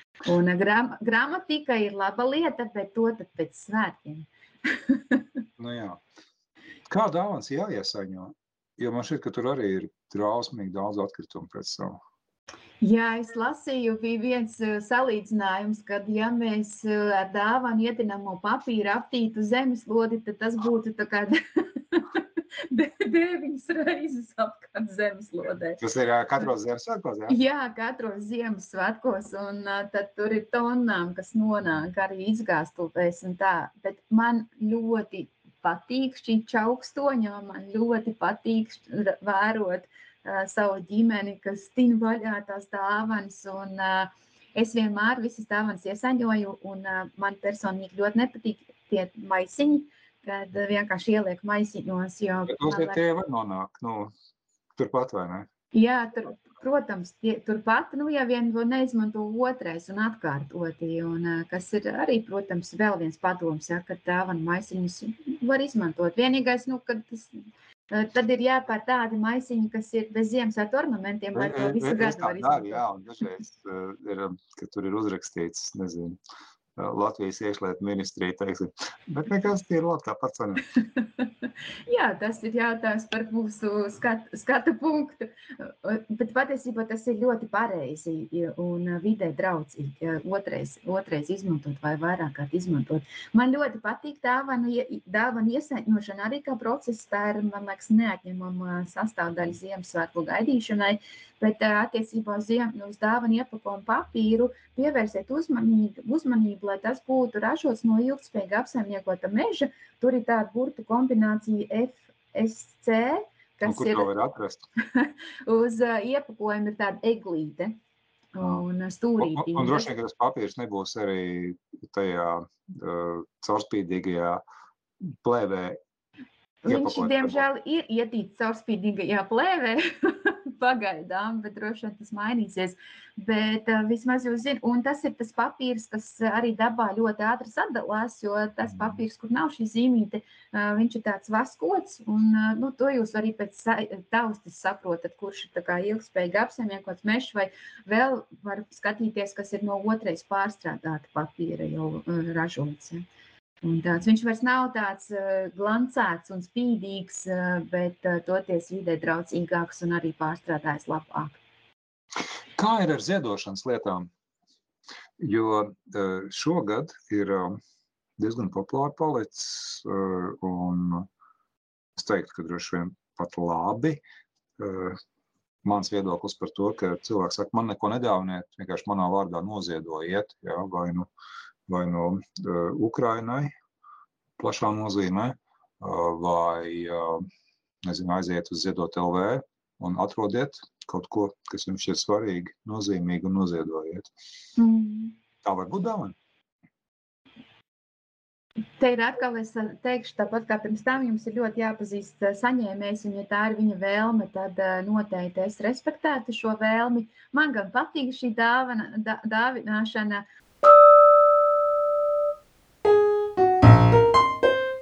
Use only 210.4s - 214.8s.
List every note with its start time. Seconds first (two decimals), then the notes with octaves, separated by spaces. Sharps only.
210.63 D5 D#6 E6
212.85 G#4
213.37 F#4
213.62 A#1
213.92 A#4
214.14 C6
214.43 C5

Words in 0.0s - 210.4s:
Un gram, gramatika ir laba lieta, bet to tad pēc svētkiem. nu jā. Kā dāvans jāiesaņo? Jo man šķiet, ka tur arī ir drausmīgi daudz atkritumu pēc tam. Jā, es lasīju, bija viens uh, salīdzinājums, ka, ja mēs uh, ar dāvanu ietinamo papīru aptītu zemeslodi, tad tas būtu tā kā deviņas reizes apkārt zemeslodē. Tas ir uh, katros Ziemassvētkos, jā? Jā, katros Ziemassvētkos, un tad tur ir tonām, kas nonāk arī izgāstupēs un tā, bet man ļoti patīk šī čaukstoņa, man ļoti patīk vērot uh, savu ģimeni, kas tin vaļā tās dāvanas, un uh, es vienmēr visas dāvanas iesaņoju, un uh, man personīgi ļoti nepatīk tie maisiņi, kad vienkārši ieliek maisiņos, jo... Bet uz tie var nonākt, nu, turpat vai ne? Jā, tur, protams, tie, turpat, nu, ja vien to neizmanto otrais un atkārtoti, un kas ir arī, protams, vēl viens padoms, ja, ka dāvana maisiņus var izmantot. Vienīgais, nu, kad tas, tad ir jāpēr tādi maisiņi, kas ir bez Ziemassvētku ornamentiem, lai to visu gadu var izmantot. Jā, un dažreiz ir, ka tur ir uzrakstīts, nezinu, Latvijas iekšlietu ministrija, teiksim. Bet nekas ir labi, tāpat sanāk. Jā, tas ir jautājums par mūsu skat, skatu punktu. Bet patiesībā tas ir ļoti pareizi un vidē draudzīgi. Otrais, otrais izmantot vai vairāk kārt izmantot. Man ļoti patīk dāvanu, dāvanu iesaņošana arī kā process. Tā ir, man liekas, neatņemama sastāvdaļa Ziemassvētku gaidīšanai. Bet attiecībā uz, uz dāvanu iepakojumu papīru pievērsiet uzmanību, uzmanību lai tas būtu ražots no ilgspējīga apsaimniekota meža. Tur ir tāda burtu kombinācija FSC, kas ir. Var atrast? uz uh, iepakojuma ir tāda eglīte. Un stūrītī. Un, un droši vien, ka tas papīrs nebūs arī tajā uh, caurspīdīgajā plēvē Viņš, diemžēl, ir ietīts caurspīdīgajā plēvē, pagaidām, bet droši vien tas mainīsies. Bet uh, vismaz jūs zināt, un tas ir tas papīrs, kas arī dabā ļoti ātri sadalās, jo tas mm. papīrs, kur nav šī zīmīte, uh, viņš ir tāds vaskots, un uh, nu, to jūs arī pēc taustas saprotat, kurš ir ilgspējīgi apsaimniekots mešs, vai vēl var skatīties, kas ir no otrais pārstrādāta papīra jau uh, ražots. Ja. Un tāds, viņš vairs nav tāds uh, glancēts un spīdīgs, uh, bet uh, toties vidē draudzīgāks un arī pārstrādājis labāk. Kā ir ar ziedošanas lietām? Jo uh, šogad ir uh, diezgan populāri palicis, uh, un es teiktu, ka droši vien pat labi. Uh, mans viedoklis par to, ka cilvēks saka, man neko nedāviniet, vienkārši manā vārdā noziedojiet, jā, vai nu vai no uh, Ukrainai plašā nozīmē, uh, vai uh, nezinu, aiziet uz Ziedot LV un atrodiet kaut ko, kas jums šķiet svarīgi, nozīmīgi un noziedojiet. Mm. Tā var būt dāvana. Te ir atkal, es teikšu, tāpat kā pirms tam, jums ir ļoti jāpazīst saņēmējs, un ja tā ir viņa vēlme, tad noteikti es respektētu šo vēlmi. Man gan patīk šī dāvana, dā, dāvināšana,